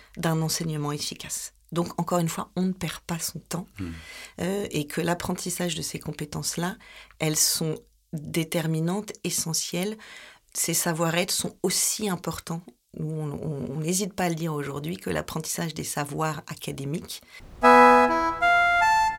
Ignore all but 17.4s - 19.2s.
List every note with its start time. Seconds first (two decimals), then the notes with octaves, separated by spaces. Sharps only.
17.63 B3 E5 G#5
18.09 E4
18.42 F5
18.81 A5